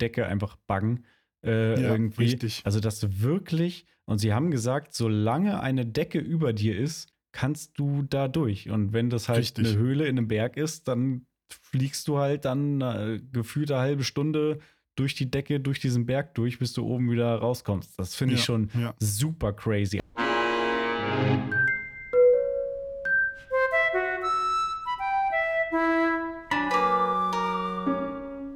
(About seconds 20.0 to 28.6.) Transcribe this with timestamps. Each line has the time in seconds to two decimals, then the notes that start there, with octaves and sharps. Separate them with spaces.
20.17 A#2 C#4 E4 G#4
20.97 G#2 C3 G#3
21.52 G6
21.68 C7
22.13 B4
22.33 C#5
23.05 G6
23.51 C5
23.72 E5
23.93 F#4
24.22 E6
24.86 B5
24.99 G5
25.31 E5
25.72 E4
26.51 F#3 D4 G#5 B5
26.71 A#3 B4 D6
27.33 A#4
27.86 C#4